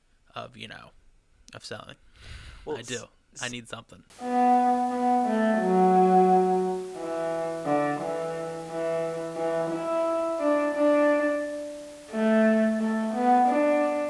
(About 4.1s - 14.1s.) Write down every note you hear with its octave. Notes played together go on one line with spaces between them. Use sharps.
B3
B3
A3
F#3
E3
D3
E3
E3
E3
E4
D4
D4
A3
A3
B3
D4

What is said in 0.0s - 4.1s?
of you know of selling. Well, I do. I need something.